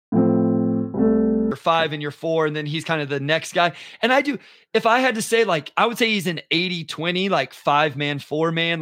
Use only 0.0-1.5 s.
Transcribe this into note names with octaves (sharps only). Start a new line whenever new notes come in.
A2 F3 C4
C2 C3 A3